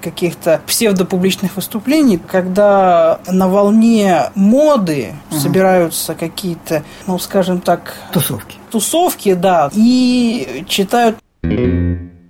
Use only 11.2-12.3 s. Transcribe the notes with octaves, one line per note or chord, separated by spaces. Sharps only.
E2
G#2
B2
F2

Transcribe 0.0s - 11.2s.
каких-то псевдопубличных выступлений, когда на волне моды собираются какие-то, ну, скажем так, Тусовки. тусовки, да, и читают